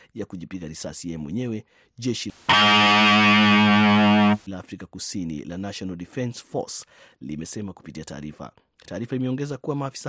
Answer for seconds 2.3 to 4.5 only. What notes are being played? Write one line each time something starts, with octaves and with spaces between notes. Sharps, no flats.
E2 G#2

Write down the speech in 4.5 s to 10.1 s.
la Afrika Kusini la National Defence Force limesema kupitia taarifa. Taarifa imeongeza kuwa maafisa